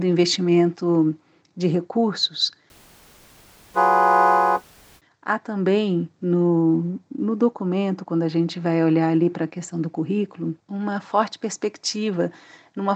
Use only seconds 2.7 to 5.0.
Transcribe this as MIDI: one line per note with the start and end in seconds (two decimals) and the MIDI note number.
3.76 4.56 54
3.76 4.56 65
3.76 4.56 68
3.76 4.56 71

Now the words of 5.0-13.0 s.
há também no, no documento, quando a gente vai olhar ali para a questão do currículo, uma forte perspectiva numa